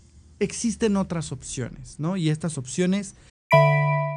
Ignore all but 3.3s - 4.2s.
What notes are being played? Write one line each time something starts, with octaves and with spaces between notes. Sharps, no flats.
D3 E5 B5 B6 D7